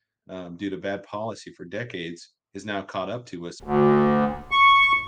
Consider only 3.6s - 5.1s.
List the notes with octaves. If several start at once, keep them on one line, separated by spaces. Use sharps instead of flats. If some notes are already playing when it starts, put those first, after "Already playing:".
D2
C#6